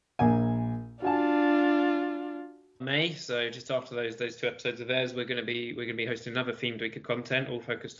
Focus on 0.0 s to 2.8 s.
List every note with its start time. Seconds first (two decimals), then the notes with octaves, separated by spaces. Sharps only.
0.19 A#1 A#3 G#5
1.02 D4 F4 F#4 G#5 A5